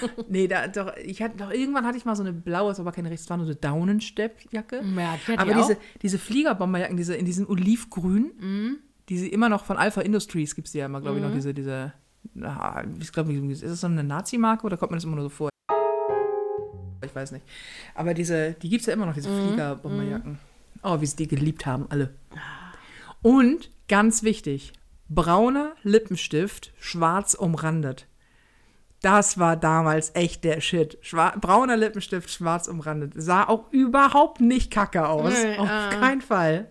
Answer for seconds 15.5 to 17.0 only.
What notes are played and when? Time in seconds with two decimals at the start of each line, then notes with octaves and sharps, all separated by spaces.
15.69 G#4 A4 E5 G#5 A#5 D#6
16.08 G4 G#4 C5 G5 G#5
16.73 F#2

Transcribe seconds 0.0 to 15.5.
nee, da, doch, ich hatte, doch, irgendwann hatte ich mal so eine blaue, aber keine rechts, war nur so Daunensteppjacke. Ja, die aber ich diese, diese Fliegerbomberjacken, diese in diesem Olivgrün, Mhm. diese immer noch von Alpha Industries gibt es ja immer, glaube ich, noch diese, diese, ich glaube, ist das so eine Nazi-Marke oder kommt mir das immer nur so vor?